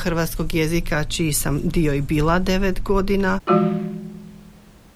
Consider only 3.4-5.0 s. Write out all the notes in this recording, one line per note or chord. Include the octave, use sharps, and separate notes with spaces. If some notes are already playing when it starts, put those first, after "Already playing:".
E3 F3 G#3 F4 F#4